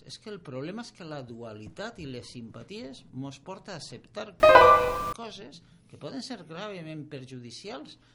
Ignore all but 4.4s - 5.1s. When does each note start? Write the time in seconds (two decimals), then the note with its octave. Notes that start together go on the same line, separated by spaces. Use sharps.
4.43 D#5
4.49 C5
4.55 B4
4.61 D6